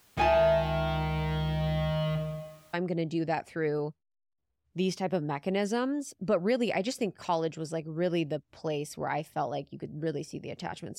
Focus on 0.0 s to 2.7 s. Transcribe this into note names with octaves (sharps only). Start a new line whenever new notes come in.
C#2 D#3 D#4 F4 A#4 E5 G#5 A5